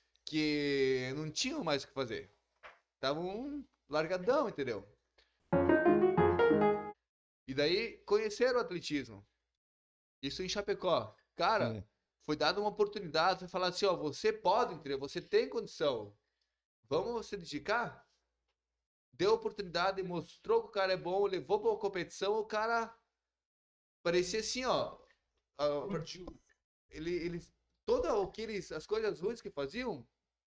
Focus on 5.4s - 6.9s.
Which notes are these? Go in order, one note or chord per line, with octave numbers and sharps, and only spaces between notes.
F2 C#4
D#4
D#3 G#3 F4
F#4
F2 G#4
A#4
D#3 G#3
G#4